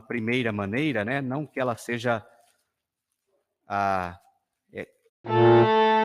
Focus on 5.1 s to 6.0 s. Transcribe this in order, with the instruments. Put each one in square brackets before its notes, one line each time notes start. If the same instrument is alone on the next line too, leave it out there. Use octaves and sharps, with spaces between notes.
[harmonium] A#2 [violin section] A3 A4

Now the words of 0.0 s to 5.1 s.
primeira maneira, né? Não que ela seja a é,